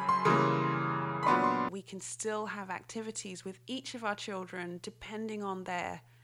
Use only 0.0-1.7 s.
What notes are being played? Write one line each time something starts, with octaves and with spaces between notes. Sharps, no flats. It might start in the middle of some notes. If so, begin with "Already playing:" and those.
Already playing: F#2 C#3 F3 B5
C6
C#3 E3 G3 A#3
B5
A#2 F#3 B3 D4 C6
C6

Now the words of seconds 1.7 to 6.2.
we can still have activities with each of our children depending on their